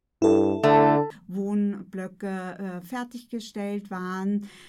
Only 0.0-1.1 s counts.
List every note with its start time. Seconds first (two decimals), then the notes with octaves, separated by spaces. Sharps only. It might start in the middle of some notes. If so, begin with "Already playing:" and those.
0.22 G2 E4 A4
0.63 D3 A3